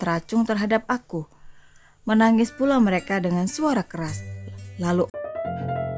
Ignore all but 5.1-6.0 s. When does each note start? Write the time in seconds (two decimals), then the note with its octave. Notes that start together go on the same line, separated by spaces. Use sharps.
5.14 D5
5.24 D#5
5.35 E5
5.45 F1 F5
5.60 F1
5.68 F5
5.76 E5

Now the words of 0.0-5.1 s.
teracung terhadap aku? Menangis pula mereka dengan suara keras. Lalu